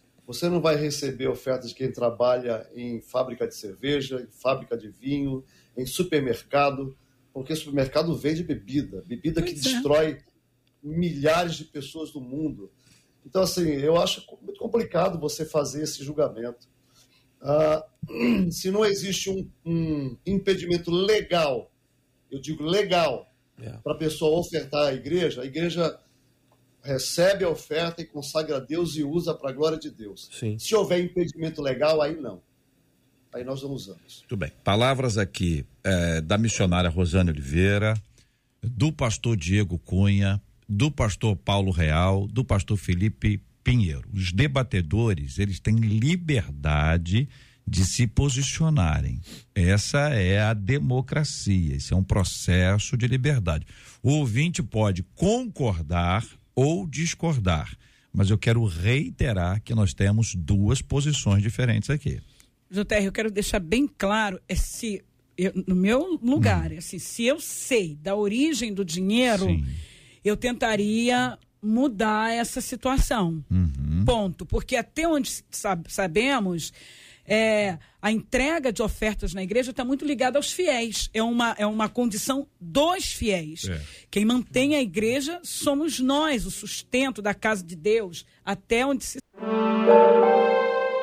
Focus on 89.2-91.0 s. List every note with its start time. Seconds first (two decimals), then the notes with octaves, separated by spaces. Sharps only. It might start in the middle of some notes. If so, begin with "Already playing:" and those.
89.38 G3 A3
89.87 A#4 D5 A5
90.23 C5 G5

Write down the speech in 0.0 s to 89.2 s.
você não vai receber ofertas de quem trabalha em fábrica de cerveja, em fábrica de vinho, em supermercado, porque supermercado vende bebida, bebida pois que é. destrói milhares de pessoas do mundo. Então, assim, eu acho muito complicado você fazer esse julgamento. Uh, se não existe um, um, impedimento legal, eu digo legal, é. para a pessoa ofertar à igreja, a igreja recebe a oferta e consagra a Deus e usa para a glória de Deus. Sim. Se houver impedimento legal, aí não. Aí nós não usamos. Muito bem. Palavras aqui é, da missionária Rosane Oliveira, do pastor Diego Cunha, do pastor Paulo Real, do pastor Felipe Pinheiro. Os debatedores, eles têm liberdade de se posicionarem. Essa é a democracia, isso é um processo de liberdade. O ouvinte pode concordar ou discordar, mas eu quero reiterar que nós temos duas posições diferentes aqui. Jotério, eu quero deixar bem claro, é se eu, no meu lugar, hum. assim, se eu sei da origem do dinheiro, Sim. Eu tentaria mudar essa situação. Uhum. Ponto. Porque até onde sabemos, é, a entrega de ofertas na igreja está muito ligada aos fiéis. É uma, é uma condição dos fiéis. É. Quem mantém a igreja somos nós, o sustento da casa de Deus, até onde se